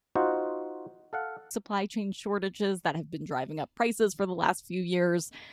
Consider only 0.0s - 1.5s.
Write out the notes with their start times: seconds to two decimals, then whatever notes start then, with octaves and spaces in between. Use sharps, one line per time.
0.15 D#4 F4 F#4 C5 F#5
1.13 A4 F5 F#5